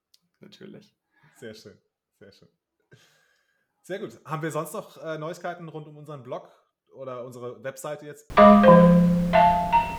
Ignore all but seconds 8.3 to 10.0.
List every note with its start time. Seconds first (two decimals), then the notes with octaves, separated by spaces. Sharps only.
8.37 G#3 G#4 D#5 F5 B5 D6
8.63 F3 C5
9.33 E5 F5 A5
9.73 A#5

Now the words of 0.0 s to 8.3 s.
Natürlich. Sehr schön, sehr schön. Sehr gut. Haben wir sonst noch äh, Neuigkeiten rund um unseren Blog oder unsere Webseite jetzt?